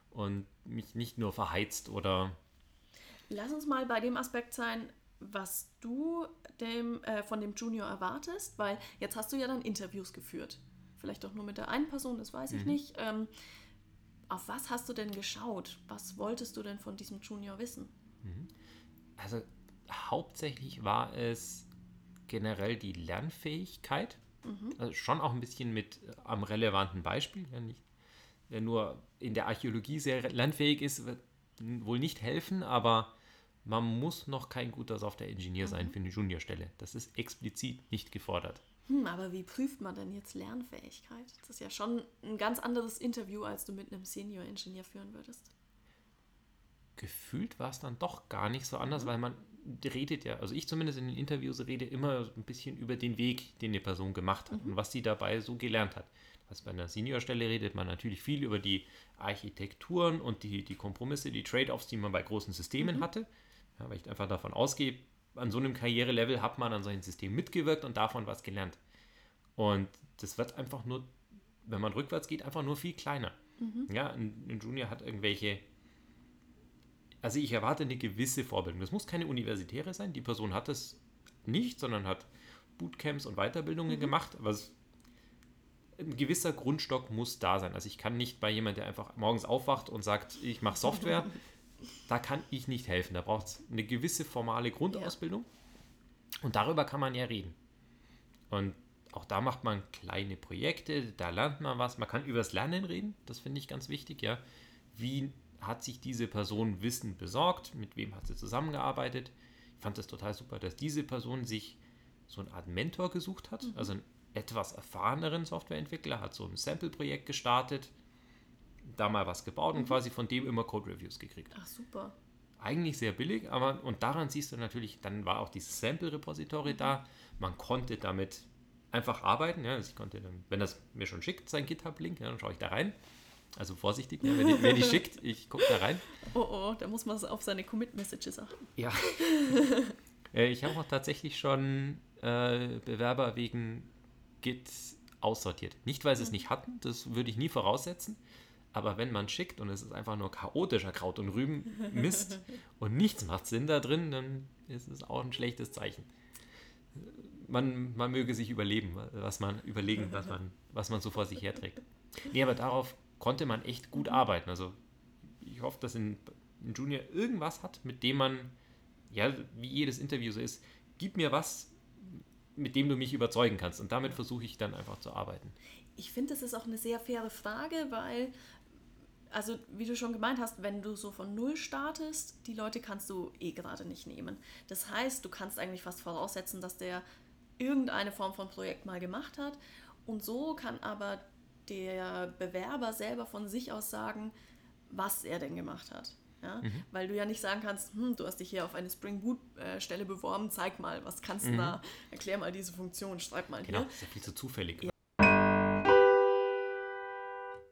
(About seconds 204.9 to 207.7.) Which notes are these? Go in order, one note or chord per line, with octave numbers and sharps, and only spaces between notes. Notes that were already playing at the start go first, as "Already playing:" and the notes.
G1 D#7
G4 B4